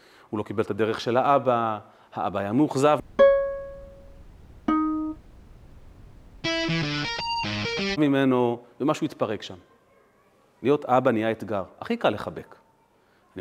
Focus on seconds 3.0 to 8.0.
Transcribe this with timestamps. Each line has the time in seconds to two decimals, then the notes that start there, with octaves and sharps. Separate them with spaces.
3.19 C#5
4.68 D#4
6.45 E4
6.69 E3
6.83 D3
7.05 A#4
7.19 A#5
7.44 G#2
7.65 A#4
7.79 G3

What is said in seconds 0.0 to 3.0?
הוא לא קיבל את הדרך של האבא, האבא היה מאוכזב